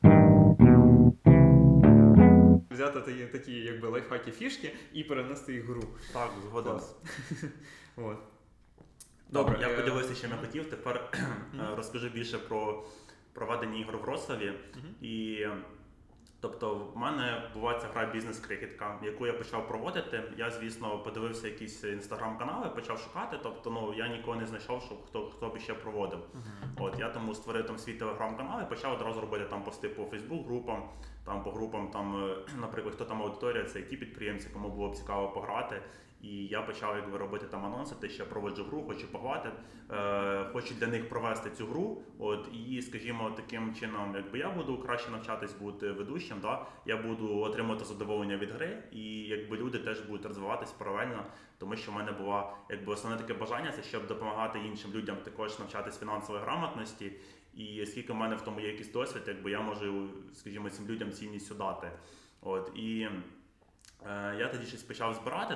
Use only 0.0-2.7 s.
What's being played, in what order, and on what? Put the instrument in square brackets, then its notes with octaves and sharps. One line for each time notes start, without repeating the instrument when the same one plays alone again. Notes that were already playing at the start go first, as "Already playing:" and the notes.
[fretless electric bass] A1 G2 D#3
D#1 D#2 B2
C#2 C3 E3
D2 A2
F2 G#3 A3 B3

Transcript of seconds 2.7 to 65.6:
взяти такі, такі якби лайфхаки фішки і перенести їх в гру. Так, згоден. Клас. От. Добре, я е, поділився, чим я хотів. Тепер е, розкажу більше про проведення ігор в Вроцлаві. Мгм. І тобто, в мене була ця гра бізнес-крикетка, яку я почав проводити. Я, звісно, подивився якісь інстаграм-канали, почав шукати. Тобто, ну я нікого не знайшов, щоб хто хто б ще проводив. От я тому створив там свій телеграм-канал і почав одразу робити там пости по Фейсбук-групам, там по групам, там, е, наприклад, хто там аудиторія, це ті підприємці, кому було б цікаво пограти. І я почав якби робити там анонси, те, що я проводжу гру, хочу пограти, е, хочу для них провести цю гру. От і, скажімо, таким чином, якби я буду краще навчатись бути ведущим, да, я буду отримувати задоволення від гри, і якби люди теж будуть розвиватись паралельно, тому що в мене була якби основне таке бажання, це щоб допомагати іншим людям також навчатись фінансової грамотності. І скільки в мене в тому є якийсь досвід, якби я можу, скажімо, цим людям цінністю дати. От і я тоді щось почав збирати.